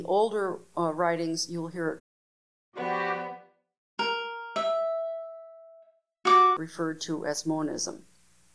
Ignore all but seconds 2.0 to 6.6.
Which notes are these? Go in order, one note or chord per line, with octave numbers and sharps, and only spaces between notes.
F3 G3 B3 F#4 G4
A#4
E5
F#4 D6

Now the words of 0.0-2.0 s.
older uh, writings, you'll hear it